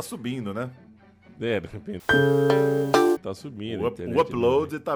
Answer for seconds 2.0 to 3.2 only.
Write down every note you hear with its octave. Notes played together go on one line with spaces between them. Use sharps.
C#3 A4 G6
G3
D3 F4 G4